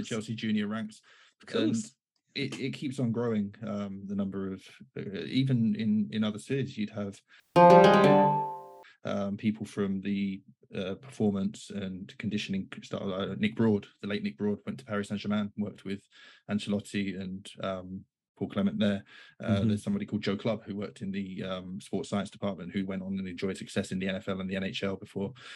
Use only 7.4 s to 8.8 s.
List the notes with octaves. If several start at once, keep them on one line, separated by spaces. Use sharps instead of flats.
F3
G3
G#3
G3
D3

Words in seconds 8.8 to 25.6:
um, people from the uh, performance and conditioning style. Uh, Nick Broad, the late Nick Broad, went to Paris Saint Germain, worked with Ancelotti and um, Paul Clement there. Uh, Mhm. There's somebody called Joe Club who worked in the um, sports science department, who went on and enjoyed success in the NFL and the NHL before